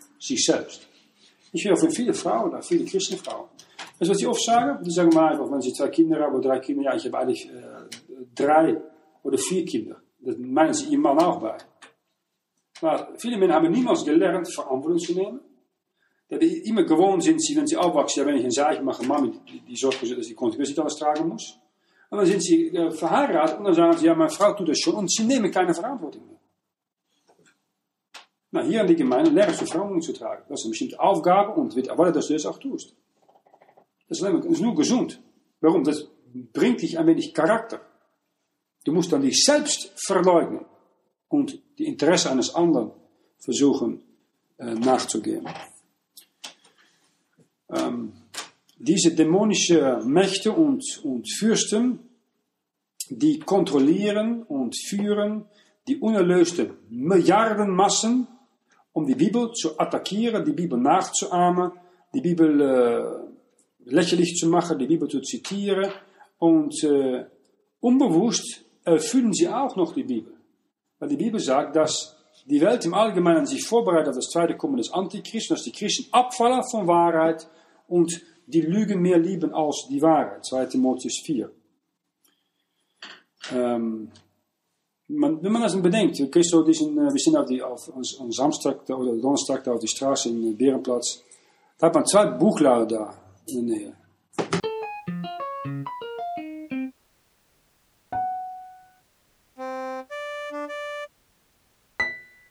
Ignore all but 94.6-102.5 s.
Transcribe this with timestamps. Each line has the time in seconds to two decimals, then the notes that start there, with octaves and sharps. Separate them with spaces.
94.64 A4
94.83 G#5
95.08 F3
95.24 F4
95.40 C#5
95.65 C#3
95.86 B5
96.02 A#4
96.19 F5
96.37 D#4
96.71 C4
98.12 F#5
99.58 C4
100.11 D5
100.52 D4
100.68 D5
102.00 B6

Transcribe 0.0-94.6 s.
sich selbst. Ich höre von vielen Frauen, viele Christenfrauen. Weißt du, was sie oft sagen? Die sagen mal einfach, wenn sie zwei Kinder haben oder drei Kinder, ja, ich habe eigentlich äh, drei oder vier Kinder. Das meinen sie ihr Mann auch bei. Maar viele Männer haben niemals gelernt, Verantwortung zu nehmen. Dat die immer gewohnt sind, sie, wenn sie aufwachsen, ja, wenn ich ein Zeichen mache, Mami, die, die sorgt dafür, dass die nicht alles tragen muss. Und dann sind sie äh, verheiratet und dann sagen sie, ja, meine Frau tut das schon und sie nehmen keine Verantwortung mehr. Na, hier in die Gemeinde lernst du Verantwortung zu tragen. Das ist eine bestimmte Aufgabe und wird erwartet, dass auch tust. Das ist, nur gesund. Warum? Das bringt dich ein wenig Charakter. Du musst dann dich selbst verleugnen und die Interesse eines anderen versuchen äh, nachzugehen. Ähm, diese dämonischen Mächte und, und Fürsten, die kontrollieren und führen die unerlöste Milliardenmassen, um die Bibel zu attackieren, die Bibel nachzuahmen, die Bibel äh, lächerlich zu machen, die Bibel zu zitieren und äh, unbewusst erfüllen sie auch noch die Bibel. Weil die Bibel sagt, dass die Welt im Allgemeinen sich vorbereitet auf das zweite Kommen des Antichristen, dass die Christen abfallen von Wahrheit und die Lügen mehr lieben als die Wahrheit. 2 Timotheus 4. Ähm, man, wenn man das bedenkt, Christo, diesen, äh, wir sind auf die, auf, am Samstag oder Donnerstag auf die Straße in Berenplatz, da hat man zwei Buchladen da in der Nähe.